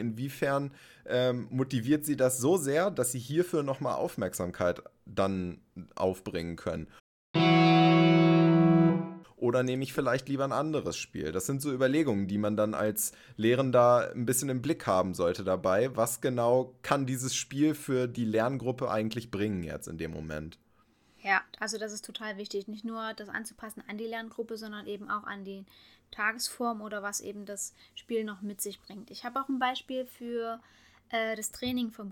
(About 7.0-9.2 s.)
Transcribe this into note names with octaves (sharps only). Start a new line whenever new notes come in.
E3 F#3 F#4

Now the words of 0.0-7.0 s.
inwiefern ähm, motiviert sie das so sehr, dass sie hierfür nochmal Aufmerksamkeit dann aufbringen können.